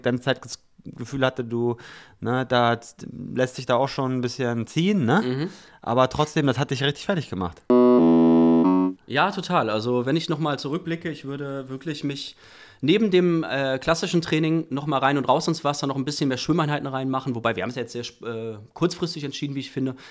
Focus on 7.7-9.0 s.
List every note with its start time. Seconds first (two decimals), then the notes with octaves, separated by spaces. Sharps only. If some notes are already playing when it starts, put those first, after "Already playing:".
Already playing: B2
7.99 E2
8.64 F#2